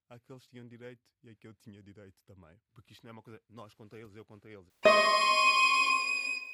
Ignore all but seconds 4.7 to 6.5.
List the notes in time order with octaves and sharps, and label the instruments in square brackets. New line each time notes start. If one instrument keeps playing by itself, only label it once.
[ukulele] D#5 [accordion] C6 C#6 [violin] D#7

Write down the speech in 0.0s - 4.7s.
Aqueles tinham direito e aquele tinha direito também. Porque isto não é uma coisa, nós contra eles, eu contra eles.